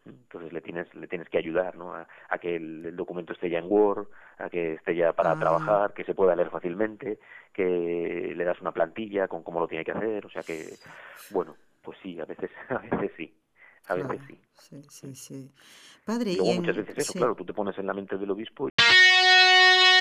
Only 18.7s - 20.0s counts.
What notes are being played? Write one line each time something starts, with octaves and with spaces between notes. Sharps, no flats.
A#3
F#4